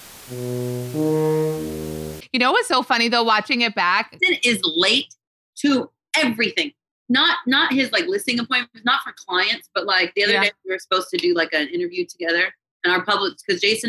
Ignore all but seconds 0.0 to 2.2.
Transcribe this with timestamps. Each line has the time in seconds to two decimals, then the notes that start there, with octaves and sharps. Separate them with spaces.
0.29 B2
0.94 D#3
1.58 D#2